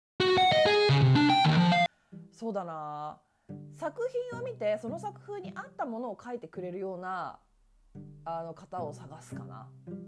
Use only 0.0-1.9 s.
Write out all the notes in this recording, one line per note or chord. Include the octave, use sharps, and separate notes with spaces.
F#4
F#5
D#5
G#4
C#3
C3
D4
G5
D#2
F3
F5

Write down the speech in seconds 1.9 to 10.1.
そうだな。作品を見てその作風に合ったものを描いてくれるようなあの方を探すかな。